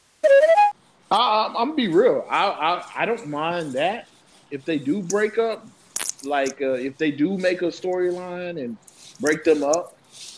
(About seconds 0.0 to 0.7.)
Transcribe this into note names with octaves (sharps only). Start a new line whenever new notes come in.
D#5
C#5
D#5
E5
G#5